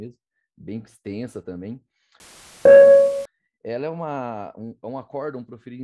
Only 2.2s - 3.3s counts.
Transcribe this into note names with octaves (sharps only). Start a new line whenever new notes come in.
C#5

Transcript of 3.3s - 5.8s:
Ela é uma, um, é um acórdão proferido